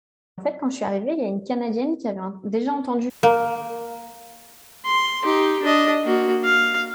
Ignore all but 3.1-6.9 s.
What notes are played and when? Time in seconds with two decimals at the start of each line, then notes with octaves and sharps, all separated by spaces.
3.23 A#3
4.86 C6
5.24 D#4 G4
5.63 D4 D#5
6.04 A#3 F#4
6.44 F5